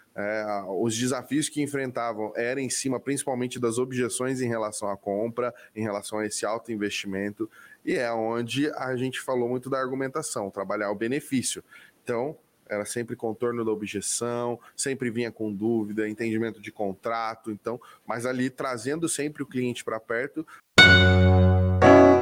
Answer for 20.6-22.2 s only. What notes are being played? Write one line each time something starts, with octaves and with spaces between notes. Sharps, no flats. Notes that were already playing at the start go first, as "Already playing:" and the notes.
F#2 F#5
B2 C#4 E4 C#5